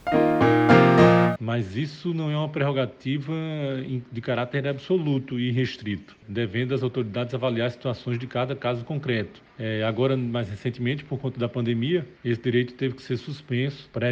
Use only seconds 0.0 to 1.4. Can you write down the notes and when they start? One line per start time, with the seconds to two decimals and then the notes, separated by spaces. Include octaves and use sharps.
0.07 F5
0.12 D#3 A#3 F4 D#5
0.41 A#2 A#3 D#4
0.69 C3 F3 A#3 F4 F5
0.98 A#2 F3 A#3 D#5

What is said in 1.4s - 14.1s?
Mas isso não é uma prerrogativa de caráter absoluto e restrito, devendo as autoridades avaliar situações de cada caso concreto. É, agora, mais recentemente, por conta da pandemia, esse direito teve que ser suspenso para